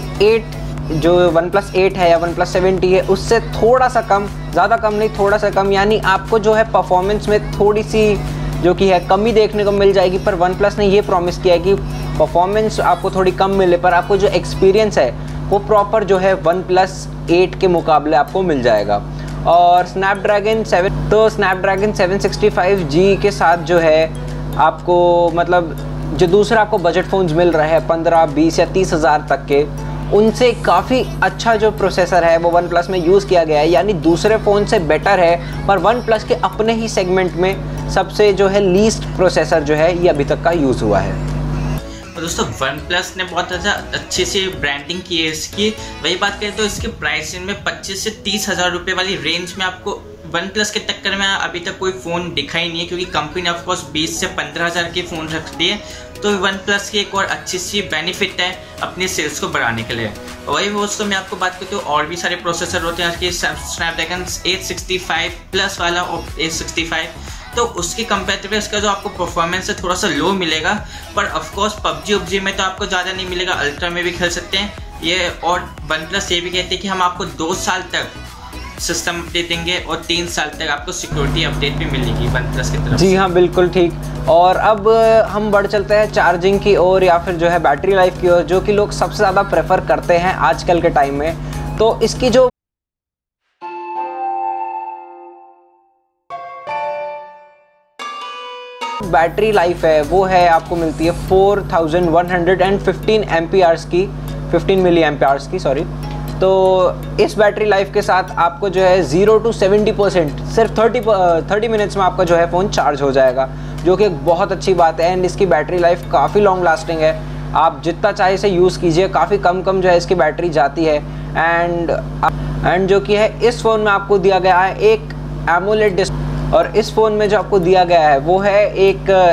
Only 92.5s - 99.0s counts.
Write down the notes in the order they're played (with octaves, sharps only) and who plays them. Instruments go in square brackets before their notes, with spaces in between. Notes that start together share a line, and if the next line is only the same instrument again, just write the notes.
[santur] F4 [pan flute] A5
[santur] D#4 C5 G5 [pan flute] A5
[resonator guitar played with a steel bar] C5 F5 [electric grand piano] C#6
[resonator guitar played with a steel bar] F#3 [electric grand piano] D5 A5 D7
[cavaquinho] C#5 D6
B4
C#5 A#5 D#6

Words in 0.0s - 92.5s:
8 जो वन प्लस एट है या वन प्लस सेवेंटी है, उससे थोड़ा सा कम, ज़्यादा कम नहीं, थोड़ा सा कम, यानी आपको जो है परफॉर्मेंस में थोड़ी सी जो कि है, कमी देखने को मिल जाएगी, पर वन प्लस ने ये प्रॉमिस किया है कि परफॉर्मेंस आपको थोड़ी कम मिले, पर आपको जो एक्सपीरियंस है वो प्रॉपर जो है वन प्लस एट के मुकाबले आपको मिल जाएगा। और स्नैपड्रैगन सेवन तो स्नैपड्रैगन 765G के साथ जो है आपको मतलब जो दूसरा आपको बजट फ़ोन्स मिल रहे हैं पंद्रह, बीस या तीस हज़ार तक के, उनसे काफ़ी अच्छा जो प्रोसेसर है वो वन प्लस में यूज़ किया गया है। यानी दूसरे फ़ोन से बेटर है, पर वन प्लस के अपने ही सेगमेंट में सबसे जो है लीस्ट प्रोसेसर जो है ये अभी तक का यूज़ हुआ है। और दोस्तों वन प्लस ने बहुत ज़्यादा अच्छे से ब्रांडिंग की है इसकी। वही बात करें तो इसके प्राइस में पच्चीस से तीस हज़ार रुपये वाली रेंज में आपको वन प्लस के टक्कर में अभी तक कोई फ़ोन दिखा ही नहीं है, क्योंकि कंपनी ऑफकोर्स बीस से पंद्रह हज़ार के फ़ोन रखती है। तो वन प्लस की एक और अच्छी सी बेनिफिट है अपने सेल्स को बढ़ाने के लिए। वही दोस्तों, मैं आपको बात करती हूँ, और भी सारे प्रोसेसर होते हैं, आज Snapdragon eight sixty five plus वाला, और एट सिक्सटी फाइव तो उसकी कंपेरेटिव इसका जो आपको परफॉर्मेंस है थोड़ा सा लो मिलेगा पर ऑफकोर्स पबजी उबजी में तो आपको ज़्यादा नहीं मिलेगा अल्ट्रा में भी खेल सकते हैं। ये और वन प्लस ये भी कहते हैं कि हम आपको दो साल तक सिस्टम अपडेट देंगे और तीन साल तक आपको सिक्योरिटी अपडेट भी मिलेगी वन प्लस की तरफ़ जी हाँ बिल्कुल ठीक। और अब हम बढ़ चलते हैं चार्जिंग की ओर या फिर जो है बैटरी लाइफ की ओर जो कि लोग सबसे ज़्यादा प्रेफर करते हैं आजकल के टाइम में। तो इसकी जो